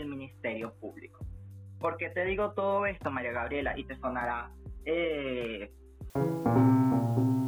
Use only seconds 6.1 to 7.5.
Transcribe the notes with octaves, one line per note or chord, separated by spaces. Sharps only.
C#3
E3
A#2
C3
A#2
C3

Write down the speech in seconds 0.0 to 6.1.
el Ministerio Público. ¿Por qué te digo todo esto, María Gabriela? Y te sonará eh,